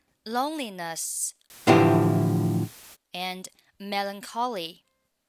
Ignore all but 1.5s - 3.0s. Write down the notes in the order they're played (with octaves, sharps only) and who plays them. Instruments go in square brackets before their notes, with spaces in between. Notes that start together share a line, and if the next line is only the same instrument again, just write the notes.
[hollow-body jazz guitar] A2 D3 E3 F3 E4 G4